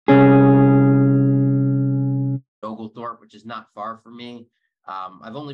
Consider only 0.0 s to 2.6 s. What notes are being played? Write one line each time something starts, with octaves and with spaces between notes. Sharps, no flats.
C2 C#4 G#4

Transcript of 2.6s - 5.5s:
Oglethorpe, which is not far from me. Um, I've only